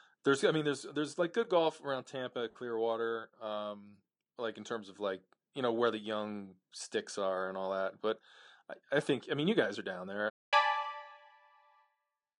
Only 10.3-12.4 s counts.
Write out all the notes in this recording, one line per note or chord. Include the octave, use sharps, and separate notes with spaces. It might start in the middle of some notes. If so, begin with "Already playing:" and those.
D5 G#5 A5 B5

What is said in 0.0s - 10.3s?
there's, I mean, there's there's like good golf around Tampa, Clearwater, um, like in terms of like you know where the young sticks are and all that. But I, I think, I mean, you guys are down there.